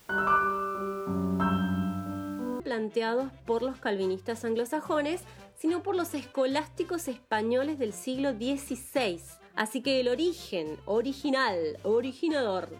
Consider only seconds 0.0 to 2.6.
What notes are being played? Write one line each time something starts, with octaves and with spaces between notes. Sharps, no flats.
G3 F#6
E6
D6 F#6
G3
G3
F#2
G2 E6 G6
G2
D4
B3